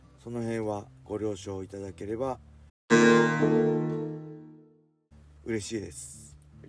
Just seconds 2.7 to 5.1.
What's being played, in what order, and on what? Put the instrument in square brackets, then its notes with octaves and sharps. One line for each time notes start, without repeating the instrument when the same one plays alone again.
[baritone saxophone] A#2 [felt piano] D#3 A#3 F4 A4
[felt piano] D#3 A#3 F4 A4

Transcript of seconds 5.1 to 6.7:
嬉しいです。